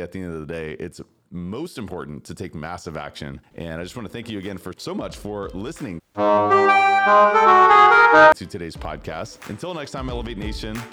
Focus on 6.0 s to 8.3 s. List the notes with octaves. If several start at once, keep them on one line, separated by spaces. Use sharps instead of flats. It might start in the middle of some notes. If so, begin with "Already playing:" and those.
G#2
G4
G5
G#3
A4
F#4
G#4
A#4
D#4